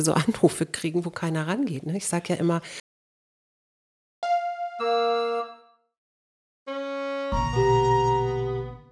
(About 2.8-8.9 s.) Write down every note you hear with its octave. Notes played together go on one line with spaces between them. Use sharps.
F5
A#3 E6
C#4
A#1 D3 A#5 C#6
B2 B3 G4